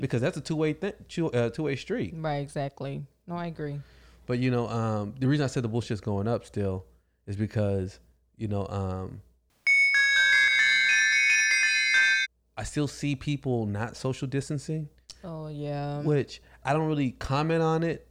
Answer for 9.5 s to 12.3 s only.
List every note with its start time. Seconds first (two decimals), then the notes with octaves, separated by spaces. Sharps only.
9.67 C#7
9.94 G#6
10.16 G6
10.33 C7
10.48 G#6
10.59 A6
10.89 D#7
11.12 C#7
11.30 D#7
11.51 C7
11.63 A6
11.94 G6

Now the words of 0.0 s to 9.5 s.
Because that's a two way thing, two, uh, way street. Right. Exactly. No, I agree. But you know, um, the reason I said the bullshit's going up still is because you know, um,